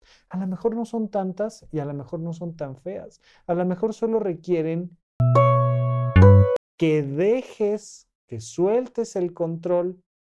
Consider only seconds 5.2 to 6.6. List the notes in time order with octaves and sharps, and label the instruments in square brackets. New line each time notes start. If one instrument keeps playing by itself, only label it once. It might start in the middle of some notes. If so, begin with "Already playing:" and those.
Already playing: [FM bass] B2 [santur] E5
[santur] C#5
[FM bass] F#2
[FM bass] G2 [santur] B4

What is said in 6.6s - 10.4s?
que dejes, que sueltes el control